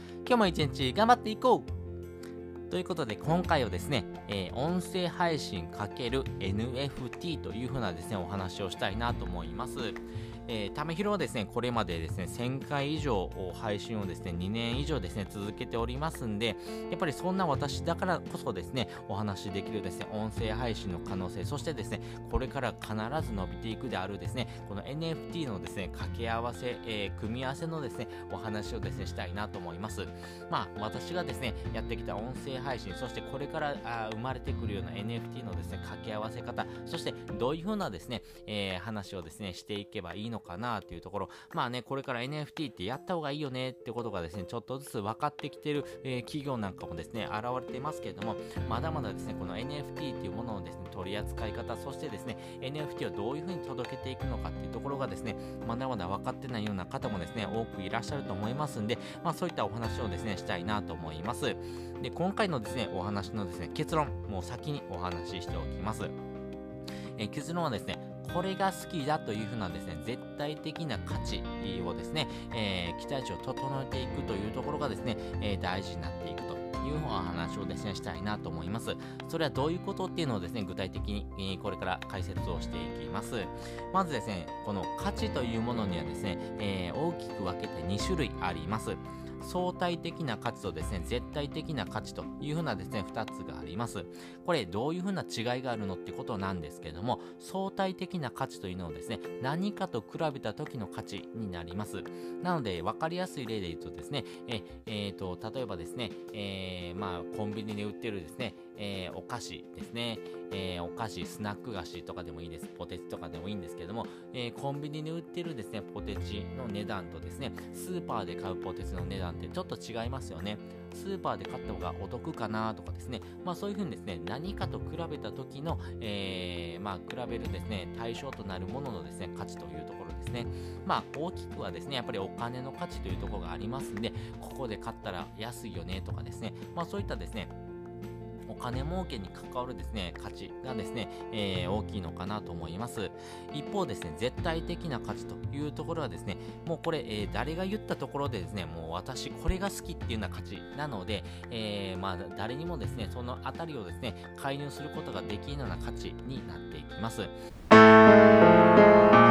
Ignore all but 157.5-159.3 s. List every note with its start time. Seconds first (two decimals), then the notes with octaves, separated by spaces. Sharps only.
157.71 A2 A3
158.07 G#3
158.42 F3
158.77 G#3
159.13 A#2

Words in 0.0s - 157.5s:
今日も一日頑張っていこう。ということで今回はですね、えー、音声配信 ×NFT というふうなですねお話をしたいなと思います。えー、ためひろはですね、これまでですね、1000回以上配信をですね、2年以上ですね、続けておりますんで、やっぱりそんな私だからこそですね、お話しできるですね、音声配信の可能性、そしてですね、これから必 ず伸びていくであるですね、この NFT のですね、掛け合わせ、えー、組み合わせのですね、お話をですね、したいなと思います。まあ、私がですね、やってきた音声配信、そしてこれからあ生まれてくるような NFT のですね、掛け合わせ方、そしてどういうふうなですね、えー、話をですね、していけばいいののかなっていうところ、まあね、これから NFT ってやった方がいいよねってことがですね、ちょっとずつ分かってきてる、えー、企業なんかもですね、現れてますけれども、まだまだですね、この NFT っていうもののですね、取り扱い方、そしてですね、NFT をどういうふうに届けていくのかっていうところがですね、まだまだ分かってないような方もですね、多くいらっしゃると思いますんで、まあそういったお話をですね、したいなと思います。で、今回のですね、お話のですね、結論、もう先にお話ししておきます。え結論はですね、これが好きだというふうなですね、絶対的な価値をですね、えー、期待値を整えていくというところがですね、えー、大事になっていくと。いうお話をですね、したいなと思います。それはどういうことっていうのをですね、具体的に、これから解説をしていきます。まずですね、この価値というものにはですね、えー、大きく分けて2種類あります。相対的な価値とですね、絶対的な価値というふうなですね、2つがあります。これ、どういうふうな違いがあるのってことなんですけども、相対的な価値というのをですね、何かと比べた時の価値になります。なので、分かりやすい例で言うとですね、え、えー、と、例えばですね、えー、まあ、コンビニで売ってるですね、えー、お菓子ですね、えー、お菓子、スナック菓子とかでもいいです。ポテチとかでもいいんですけども、えー、コンビニで売ってるですね、ポテチの値段とですね、スーパーで買うポテチの値段ってちょっと違いますよね。スーパーで買った方がお得かなとかですね、まあそういうふうにですね、何かと比べた時の、えー、まあ比べるですね、対象となるもののですね、価値というところですね。まあ大きくはですね、やっぱりお金の価値というところがありますんで、ここで買ったら安いよねとかですね、まあそういったですね、金儲けに関わるですね、価値がですね、えー、大きいのかなと思います。一方ですね、絶対的な価値というところはですね、もうこれ、えー、誰が言ったところでですね、もう私これが好きっていうような価値なので、えー、まあ誰にもですね、そのあたりをですね、介入することができるような価値になっていきます。